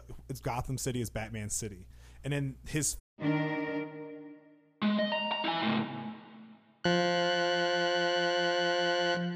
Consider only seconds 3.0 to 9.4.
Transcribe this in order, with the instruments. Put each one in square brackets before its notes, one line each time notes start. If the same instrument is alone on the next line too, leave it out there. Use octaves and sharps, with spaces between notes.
[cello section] D#3 D4 A#4
[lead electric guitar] G#3
D#5
A#5
A#5
E4 G#5
C#2 A2
[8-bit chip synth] F3 F#6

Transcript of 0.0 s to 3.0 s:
it's Gotham City is Batman City, and in his